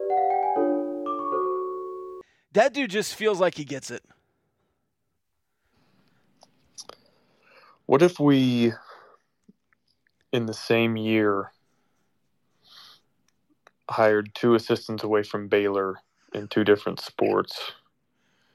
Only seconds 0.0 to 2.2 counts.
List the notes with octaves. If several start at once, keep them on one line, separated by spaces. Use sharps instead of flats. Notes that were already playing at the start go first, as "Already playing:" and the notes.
Already playing: G4 B4 D5
F#5
F5
G5
G#5
D4 F4 A4 C#5
D6
C#6
F#4 A4 C5